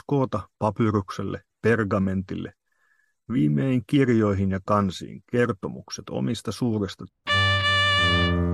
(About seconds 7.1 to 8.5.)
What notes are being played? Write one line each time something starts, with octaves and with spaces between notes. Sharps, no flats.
G2 D5
G2 D5
F2